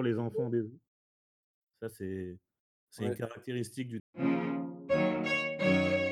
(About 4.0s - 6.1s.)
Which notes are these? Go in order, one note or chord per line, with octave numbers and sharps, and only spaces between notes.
D#2 C#3 F3
D#2 D#3 F#3 C#5
C#5
F#2 D#3 F#3 C#5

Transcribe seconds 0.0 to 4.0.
les enfants des autres. Ça, c'est c'est une Ouais. caractéristique du